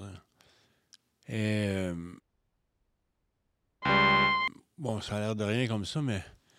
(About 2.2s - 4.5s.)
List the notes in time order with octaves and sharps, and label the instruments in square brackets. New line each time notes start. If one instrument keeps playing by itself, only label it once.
[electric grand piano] C#2 G3 [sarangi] C6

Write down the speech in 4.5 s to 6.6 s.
bon, ça a l'air de rien comme ça, mais